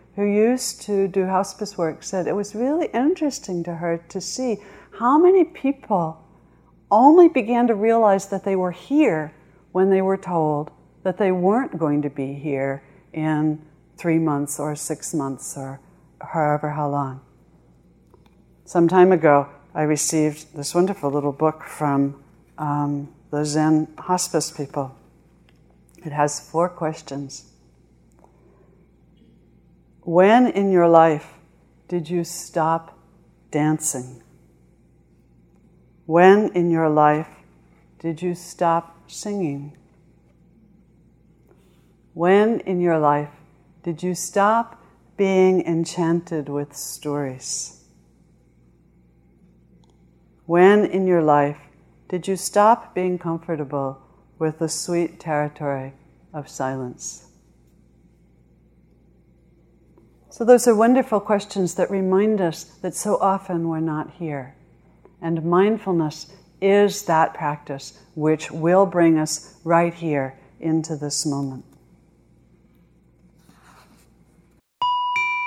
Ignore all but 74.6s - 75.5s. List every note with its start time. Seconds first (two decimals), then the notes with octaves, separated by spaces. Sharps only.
74.82 B5
75.16 D7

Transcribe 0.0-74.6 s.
who used to do hospice work said it was really interesting to her to see how many people only began to realize that they were here when they were told that they weren't going to be here in three months or six months or however how long. Some time ago, I received this wonderful little book from um, the Zen hospice people. It has four questions. When in your life did you stop dancing? When in your life did you stop singing? When in your life did you stop being enchanted with stories? When in your life did you stop being comfortable with the sweet territory of silence? So, those are wonderful questions that remind us that so often we're not here. And mindfulness is that practice which will bring us right here into this moment.